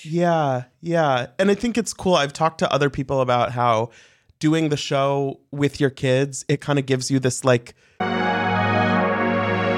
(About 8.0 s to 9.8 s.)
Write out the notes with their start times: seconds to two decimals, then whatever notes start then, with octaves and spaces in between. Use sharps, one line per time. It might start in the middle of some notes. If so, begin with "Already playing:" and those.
Already playing: G#2 F#3 A#3 F#5
8.15 G#5
8.53 D#5
8.90 G#2 F#3 A#3 C#5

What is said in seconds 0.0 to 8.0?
Yeah, yeah. And I think it's cool. I've talked to other people about how doing the show with your kids, it kind of gives you this like